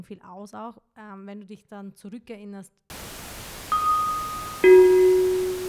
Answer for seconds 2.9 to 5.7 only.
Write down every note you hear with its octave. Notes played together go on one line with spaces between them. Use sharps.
D#6
F#4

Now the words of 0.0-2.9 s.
viel aus auch, ähm, wenn du dich dann zurückerinnerst,